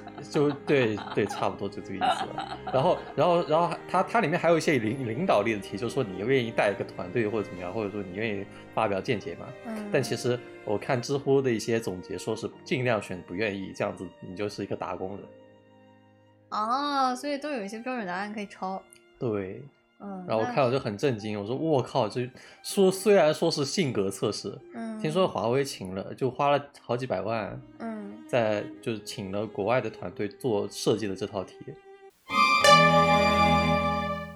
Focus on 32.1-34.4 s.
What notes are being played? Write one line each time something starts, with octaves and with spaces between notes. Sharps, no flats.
C6 D6 D#6
E2 G#3 D5 D6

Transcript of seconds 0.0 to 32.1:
就对对，差不多就这个意思了。然后，然后，然后他他里面还有一些领领导力的题，就是说你愿意带一个团队或者怎么样，或者说你愿意发表见解嘛。嗯。但其实我看知乎的一些总结，说是尽量选不愿意，这样子你就是一个打工人。哦，所以都有一些标准答案可以抄。对。嗯，然后我看到就很震惊，我说我靠，这说虽然说是性格测试，嗯，听说华为请了就花了好几百万，嗯，在就是请了国外的团队做设计的这套题，